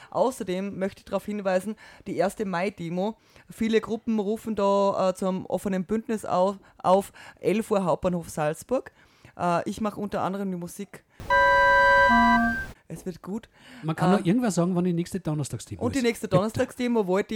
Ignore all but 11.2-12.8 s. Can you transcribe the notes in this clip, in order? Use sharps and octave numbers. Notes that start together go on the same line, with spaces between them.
C#5 B5 G6
A#3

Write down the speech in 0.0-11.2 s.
Außerdem möchte ich darauf hinweisen, die erste Mai-Demo. Viele Gruppen rufen da äh, zum offenen Bündnis auf, auf 11 Uhr Hauptbahnhof Salzburg. Äh, ich mache unter anderem die Musik.